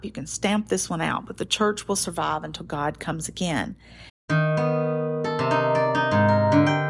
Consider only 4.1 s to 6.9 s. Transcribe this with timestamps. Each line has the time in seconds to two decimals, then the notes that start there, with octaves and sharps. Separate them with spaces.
4.29 D#3
4.57 B3
5.24 A4
5.39 C3
5.51 D#4
5.75 D5
5.95 D#4
6.11 G#2
6.28 A#4
6.52 D3
6.66 G5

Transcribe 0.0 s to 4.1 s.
You can stamp this one out, but the church will survive until God comes again.